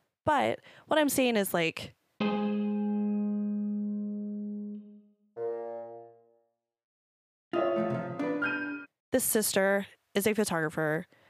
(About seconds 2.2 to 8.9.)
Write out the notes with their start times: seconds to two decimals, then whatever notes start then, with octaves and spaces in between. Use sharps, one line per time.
2.21 G#3 G#4 C5 G#5
5.37 A#2
7.53 F4 C#5 E5 D#6
7.76 A2 F3 A3
7.90 C3 F3
8.19 D4 B4
8.42 F6 G6 D#7